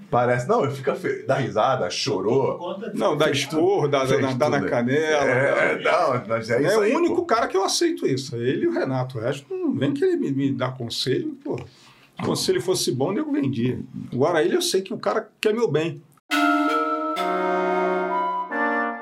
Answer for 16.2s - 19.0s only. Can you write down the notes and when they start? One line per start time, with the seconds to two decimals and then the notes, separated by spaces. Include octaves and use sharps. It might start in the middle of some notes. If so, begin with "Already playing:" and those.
16.32 D4 D#4 F5 E6
16.69 A#4
17.17 F#3 C#4 D#4 F4 F5
18.10 B5
18.51 A#3 C#4 D4 A6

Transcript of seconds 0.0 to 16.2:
Parece. Não, ele fica fe... dá risada, chorou. Não, dá esporro, dá, dá, dá na canela. É, é, não, mas é É, isso o aí. único pô. cara que eu aceito isso. é Ele e o Renato. O resto não vem que ele me, me dá conselho, pô. Se o conselho fosse bom, eu vendia. Agora ele eu sei que o cara quer meu bem.